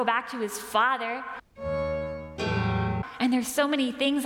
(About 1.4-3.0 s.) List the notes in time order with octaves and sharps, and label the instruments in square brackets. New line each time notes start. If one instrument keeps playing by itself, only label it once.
[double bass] D#2 [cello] C#5
[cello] E2 F#3 [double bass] A2 [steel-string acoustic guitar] G3 A3 G4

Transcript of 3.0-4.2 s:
and there's so many things